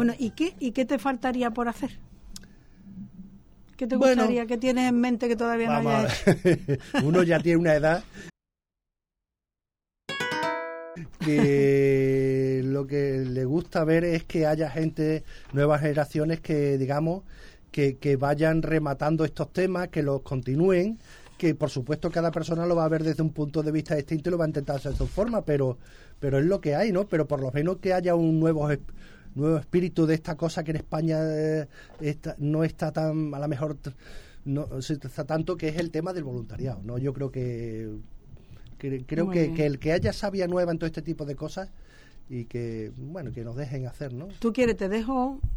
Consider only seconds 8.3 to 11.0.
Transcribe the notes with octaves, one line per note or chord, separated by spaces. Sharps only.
C#5
B4
D#4
E4